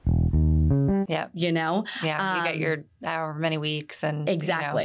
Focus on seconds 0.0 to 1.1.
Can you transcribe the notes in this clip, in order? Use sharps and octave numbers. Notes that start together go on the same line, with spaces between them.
E1
D#2
C#3
G3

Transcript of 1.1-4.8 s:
Yeah. You know? Yeah. Um, you get um, your however many weeks and exactly.